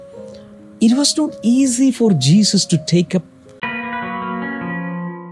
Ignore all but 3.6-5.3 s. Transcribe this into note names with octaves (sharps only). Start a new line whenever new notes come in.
A#3 B4
A#3
B4
F#3
A#3
C#4
F3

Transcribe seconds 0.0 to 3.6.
it was not easy for Jesus to take up